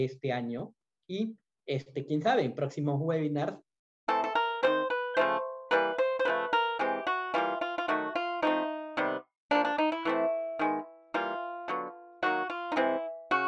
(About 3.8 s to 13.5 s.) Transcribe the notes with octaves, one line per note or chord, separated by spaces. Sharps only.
E3 A3 C4 A4
A4
A#4
D#3 G3 C4 C5
B4
C#3 F3 A3 C5
E3 G3 A#3 B4
C5
C5
C#3 F3 A3 B4
A#4
E3 G#3 C4 G4
F#4
E3 G3 A#3 F4
F4
F4
D#3 F#3 A3 F#4
F4
F3 A3 C4 D#4
C3 D#3 G3 B3
F3 A#3 D4
D4
D#4
E4
E3 A3 C4
D#3 G#3 B3
E3 G3 A#3 F4
D3 F#3 B3
D#3 F#3 A#3 F#4
F4
D#4
C3 E3 G#3 C4 E4
C#3 F#4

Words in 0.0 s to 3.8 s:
este año y, este, quién sabe, en próximos webinars